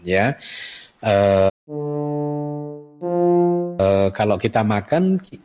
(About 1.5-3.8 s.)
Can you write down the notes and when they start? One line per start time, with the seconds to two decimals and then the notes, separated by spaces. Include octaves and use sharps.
1.70 D3
3.02 F3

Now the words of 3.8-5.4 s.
kalau kita makan